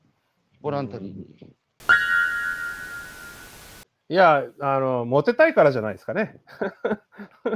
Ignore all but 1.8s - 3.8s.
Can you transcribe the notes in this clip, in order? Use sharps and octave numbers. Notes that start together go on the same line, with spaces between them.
F6 F#6 G#6 A#6